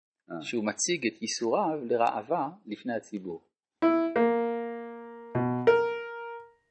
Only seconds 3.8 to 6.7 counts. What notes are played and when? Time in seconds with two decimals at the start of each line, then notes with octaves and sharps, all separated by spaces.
3.82 E4
4.16 A#3
5.35 B2
5.67 A#4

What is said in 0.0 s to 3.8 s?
אה. שהוא מציג את ייסוריו לראווה לפני הציבור.